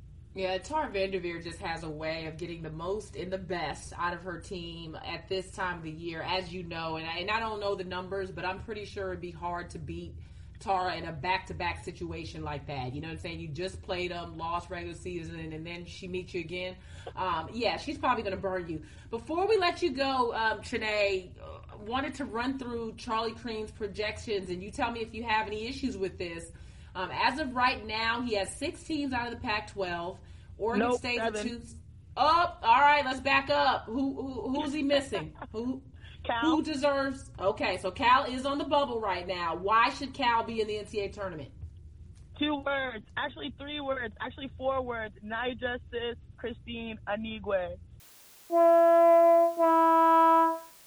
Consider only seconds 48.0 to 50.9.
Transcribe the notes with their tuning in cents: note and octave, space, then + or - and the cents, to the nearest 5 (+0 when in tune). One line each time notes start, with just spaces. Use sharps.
E4 +35
E4 -10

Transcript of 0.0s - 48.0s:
Yeah, Tar Vanderveer just has a way of getting the most and the best out of her team at this time of the year, as you know. And I, and I don't know the numbers, but I'm pretty sure it'd be hard to beat Tara in a back to back situation like that. You know what I'm saying? You just played them, lost regular season, and then she meets you again. Um, yeah, she's probably going to burn you. Before we let you go, um, Trinae, uh, wanted to run through Charlie Creme's projections, and you tell me if you have any issues with this. Um, as of right now, he has six teams out of the Pac-12. Oregon Nope, seven. a two. Oh, all right. Let's back up. Who, who who's he missing? who Cal. who deserves? Okay, so Cal is on the bubble right now. Why should Cal be in the NCAA tournament? Two words, actually three words, actually four words. Nija Sis Kristine Anigwe.